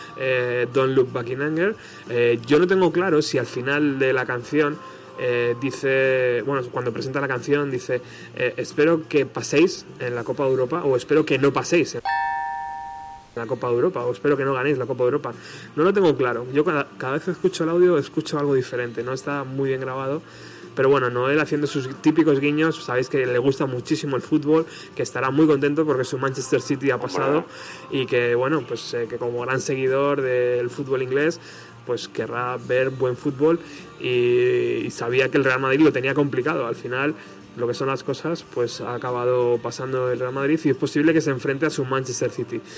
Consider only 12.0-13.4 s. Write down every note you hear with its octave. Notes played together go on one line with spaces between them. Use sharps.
G5 A#5 A6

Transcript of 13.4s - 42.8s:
la Copa de Europa o espero que no ganéis la Copa de Europa. No lo tengo claro. Yo cada, cada vez que escucho el audio escucho algo diferente, no está muy bien grabado. Pero bueno, Noel haciendo sus típicos guiños, sabéis que le gusta muchísimo el fútbol, que estará muy contento porque su Manchester City ha pasado y que bueno, pues eh, que como gran seguidor del fútbol inglés, pues querrá ver buen fútbol y, sabía que el Real Madrid lo tenía complicado. Al final, lo que son las cosas, pues ha acabado pasando el Real Madrid y es posible que se enfrente a su Manchester City.